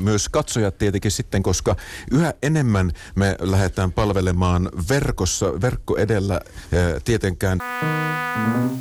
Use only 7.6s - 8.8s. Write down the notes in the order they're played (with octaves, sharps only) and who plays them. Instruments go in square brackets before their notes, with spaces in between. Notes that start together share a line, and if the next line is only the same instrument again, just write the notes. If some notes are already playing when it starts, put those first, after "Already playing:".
Already playing: [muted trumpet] B3
[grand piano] D#3
A2
A#2
B2
C3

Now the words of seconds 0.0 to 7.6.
myös katsojat tietenkin sitten, koska yhä enemmän me lähdetään palvelemaan verkossa, verkko edellä. Tietenkään